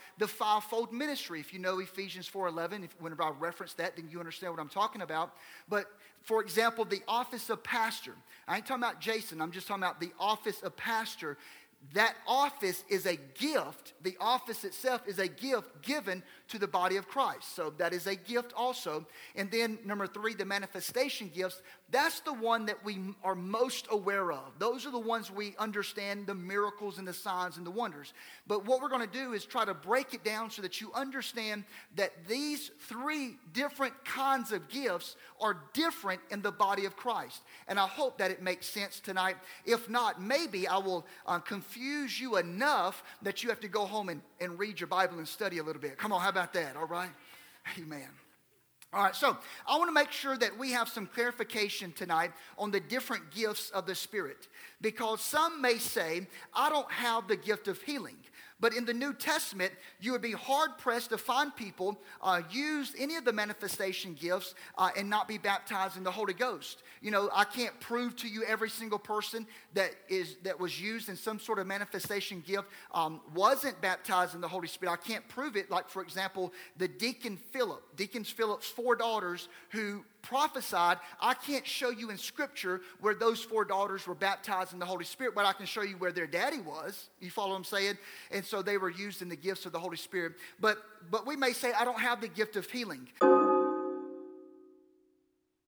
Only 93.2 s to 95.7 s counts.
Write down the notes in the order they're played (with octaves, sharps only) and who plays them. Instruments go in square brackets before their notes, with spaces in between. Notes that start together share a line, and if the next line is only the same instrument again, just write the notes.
[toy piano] C#4 D#4 F#4 C5 D#6